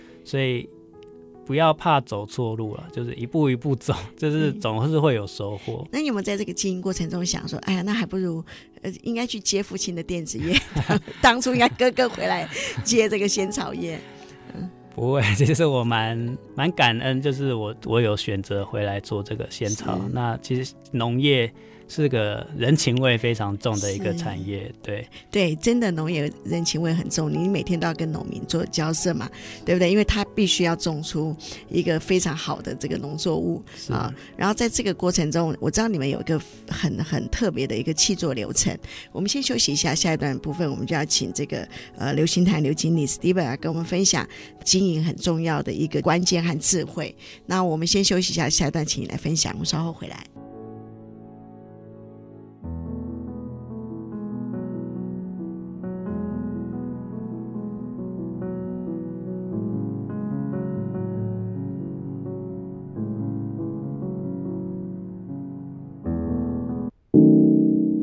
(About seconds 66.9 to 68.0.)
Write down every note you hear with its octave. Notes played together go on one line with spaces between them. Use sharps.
D#3 F#3 A3 C#4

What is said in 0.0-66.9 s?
所以。不要怕走错路了，就是一步一步走，就是总是会有收获。嗯。那你有没有在这个经营过程中想说，哎呀，那还不如呃，应该去接父亲的电子业，当初应该哥哥回来接这个仙草业。嗯，不会， 其实我蛮蛮感恩，就是我我有选择回来做这个仙草。那其实农业。是个人情味非常重的一个产业，对对，真的农业人情味很重，你每天都要跟农民做交涉嘛，对不对？因为他必须要种出一个非常好的这个农作物啊。然后在这个过程中，我知道你们有一个很很特别的一个气作流程。我们先休息一下，下一段部分我们就要请这个呃刘星台刘经理 Steven 来跟我们分享 经营很重要的一个关键和智慧。那我们先休息一下，下一段请你来分享，我们稍后回来。